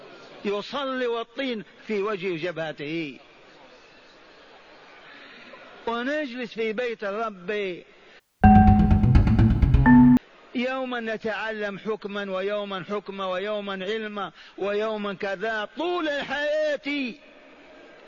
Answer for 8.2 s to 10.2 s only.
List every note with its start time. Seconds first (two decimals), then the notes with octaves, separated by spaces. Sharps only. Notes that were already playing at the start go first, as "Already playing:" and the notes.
8.44 F#2 G#3
8.55 F#2
8.67 F#2
8.79 E2
8.91 F#2
9.03 B2
9.15 F#2
9.27 A2
9.39 A2
9.50 C#3
9.62 C#3
9.74 C#3
9.86 B3